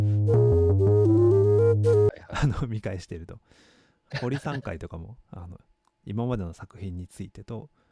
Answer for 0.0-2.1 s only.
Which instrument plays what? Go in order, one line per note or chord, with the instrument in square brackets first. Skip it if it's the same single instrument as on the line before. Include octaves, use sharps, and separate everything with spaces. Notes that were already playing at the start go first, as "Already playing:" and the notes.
Already playing: [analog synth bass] G#2
[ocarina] A#4
[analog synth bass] A#2 [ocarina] G#4
[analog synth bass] F2
G2
[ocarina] G4
[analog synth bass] G#2 [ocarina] G#4
[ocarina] E4
F4
G4
G#4
A#4
A#4
G#4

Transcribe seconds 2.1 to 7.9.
あの見返してると 堀3回とかもあの 今までの作品についてと